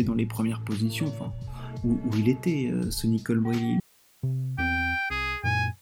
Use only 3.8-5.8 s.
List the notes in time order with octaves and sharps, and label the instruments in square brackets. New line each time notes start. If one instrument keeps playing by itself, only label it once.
[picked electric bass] C3
[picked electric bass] E2 C4 [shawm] G5
[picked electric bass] C2 [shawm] G#4
[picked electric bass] F#2 A#2 [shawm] G#5